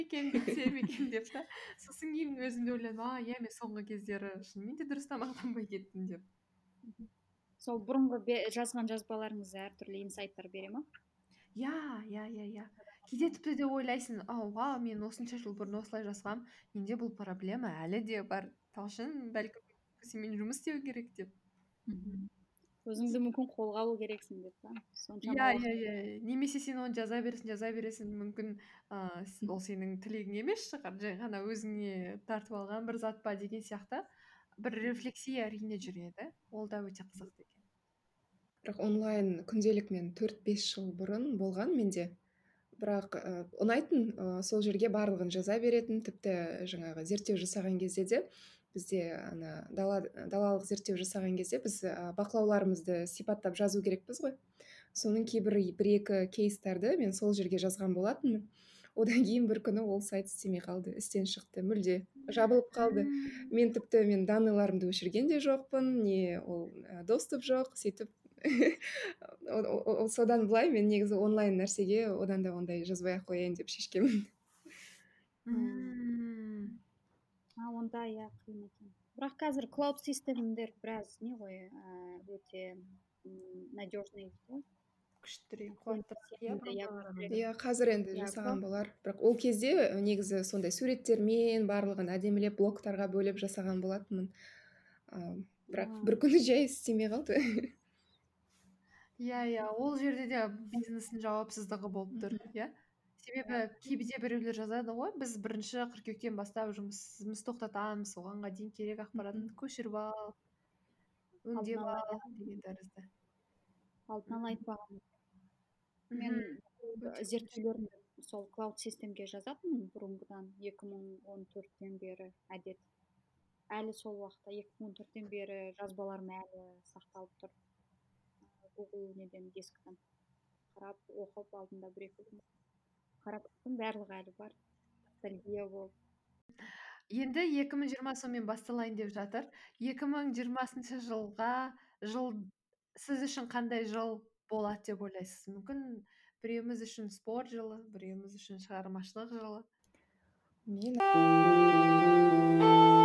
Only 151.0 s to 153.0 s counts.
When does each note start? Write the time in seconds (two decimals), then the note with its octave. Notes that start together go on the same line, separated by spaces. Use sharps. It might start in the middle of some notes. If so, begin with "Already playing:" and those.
Already playing: G4
151.14 E3
151.44 F3
151.72 E3
152.01 F3
152.31 E3
152.60 A4